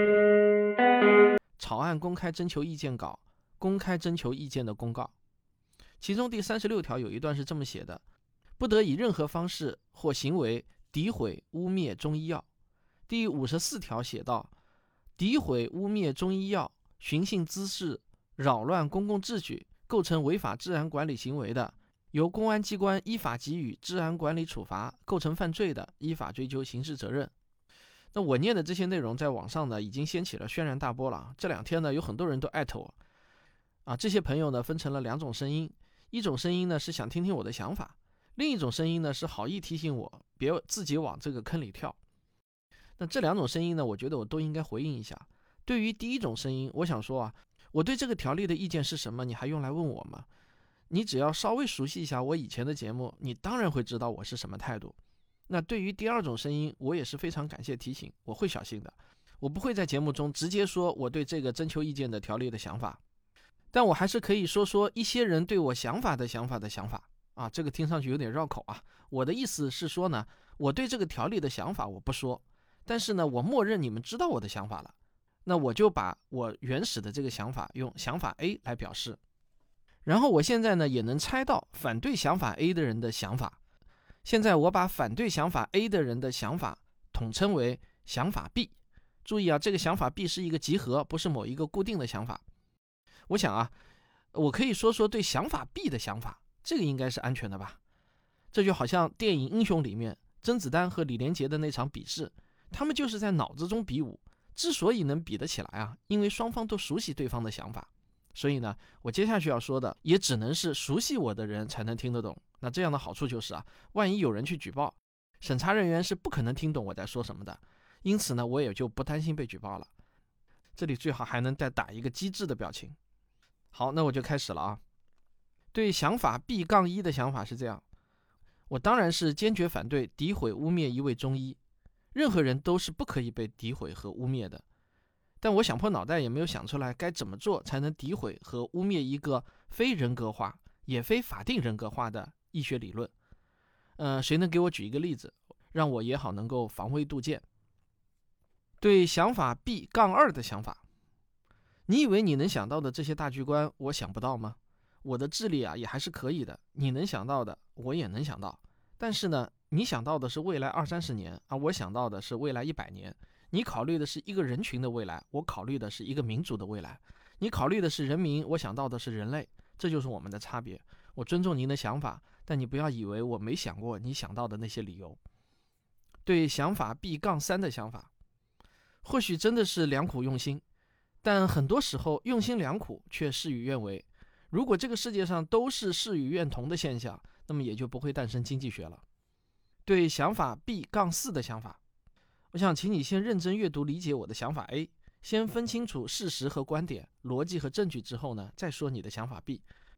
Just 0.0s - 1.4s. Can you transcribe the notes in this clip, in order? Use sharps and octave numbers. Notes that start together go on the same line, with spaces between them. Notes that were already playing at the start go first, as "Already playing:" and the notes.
Already playing: G#3
B3
G#3